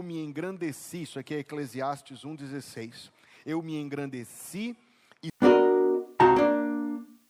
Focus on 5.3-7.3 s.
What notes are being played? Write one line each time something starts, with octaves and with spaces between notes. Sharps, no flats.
B3 D4 F#4 A#4 D#5
C#2 C3 D#4 F#4 A5 A#5
A#3 D4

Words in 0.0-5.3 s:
me engrandeci, isso aqui é Eclesiastes 1,16. Eu me engrandeci e